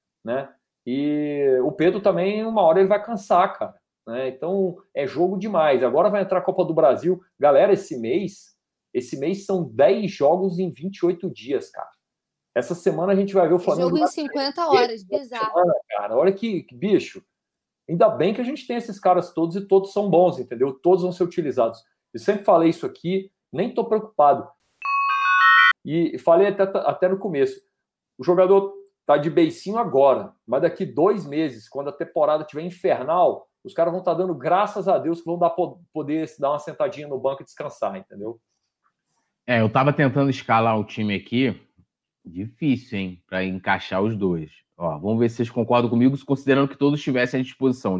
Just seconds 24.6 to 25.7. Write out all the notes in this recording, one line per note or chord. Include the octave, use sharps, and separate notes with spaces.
C#6 E7
D#6 G6 D#7
C#6 F#6
C#6 D#6 E6 A#6 G7
F6 F#6 B6 C7 D7 G7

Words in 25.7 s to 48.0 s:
E falei até, até no começo. O jogador tá de beicinho agora, mas daqui dois meses, quando a temporada estiver infernal, os caras vão estar tá dando graças a Deus que vão dar, poder dar uma sentadinha no banco e descansar, entendeu? É, eu tava tentando escalar o time aqui, Difícil, hein? Para encaixar os dois. Ó, vamos ver se vocês concordam comigo, considerando que todos estivessem à disposição.